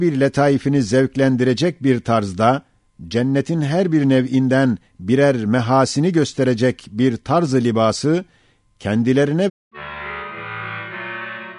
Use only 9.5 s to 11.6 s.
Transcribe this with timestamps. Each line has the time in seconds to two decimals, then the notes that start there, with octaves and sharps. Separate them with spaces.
9.74 D2 D3 G3 F#4
10.03 G#4
10.31 A2 E3 G3 G#4
10.61 F#4
10.90 A#2 F#3 A3 F4
11.20 F#4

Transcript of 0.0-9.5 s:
bir letaifini zevklendirecek bir tarzda cennetin her bir nev'inden birer mehasini gösterecek bir tarz libası kendilerine